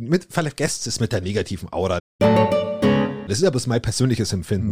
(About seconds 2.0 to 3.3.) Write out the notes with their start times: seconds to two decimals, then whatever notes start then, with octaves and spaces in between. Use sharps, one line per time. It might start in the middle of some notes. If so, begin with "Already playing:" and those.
2.21 A2 F#3 A3 D5
2.36 C#5
2.52 D5
2.82 D2 C#3 G#3 B3 C#5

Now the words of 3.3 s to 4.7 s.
Das ist bloß mein persönliches Empfinden.